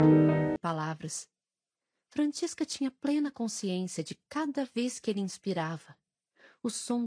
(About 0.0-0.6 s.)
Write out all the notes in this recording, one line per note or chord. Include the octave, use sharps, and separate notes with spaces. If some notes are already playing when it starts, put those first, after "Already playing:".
Already playing: D#3 B3 D#4 A4
G3
D#4